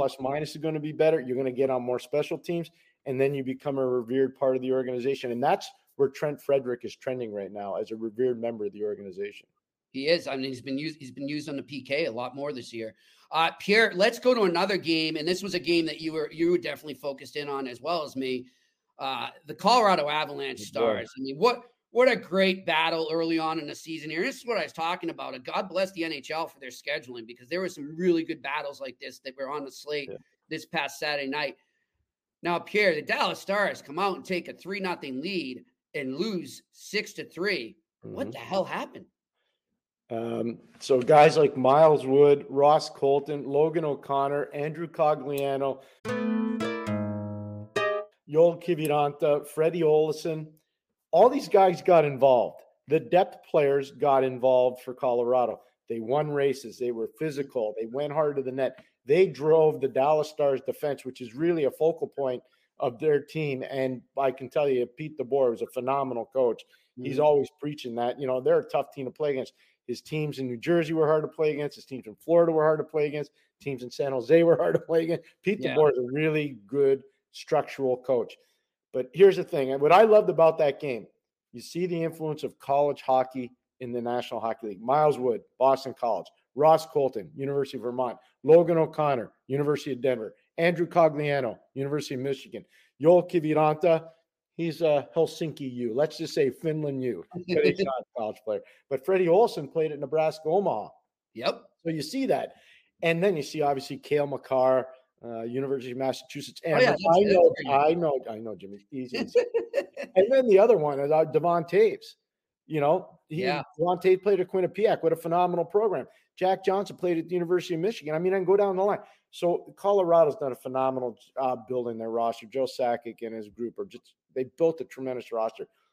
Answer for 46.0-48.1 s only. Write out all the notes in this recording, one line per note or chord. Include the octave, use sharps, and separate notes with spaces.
A3 B3
E4 A#4 D5
G#2
G4 G#4 D#5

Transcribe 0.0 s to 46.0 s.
plus minus is going to be better. You're going to get on more special teams. And then you become a revered part of the organization. And that's where Trent Frederic is trending right now as a revered member of the organization. He is. I mean, he's been used. He's been used on the PK a lot more this year. Uh, Pierre, let's go to another game, and this was a game that you were you were definitely focused in on as well as me. Uh, the Colorado Avalanche Stars. I mean, what what a great battle early on in the season here. This is what I was talking about. God bless the NHL for their scheduling because there were some really good battles like this that were on the slate yeah. this past Saturday night. Now, Pierre, the Dallas Stars come out and take a three nothing lead and lose six to 3 mm-hmm. What the hell happened? Um, so guys like Miles Wood, Ross Colton, Logan O'Connor, Andrew Cogliano,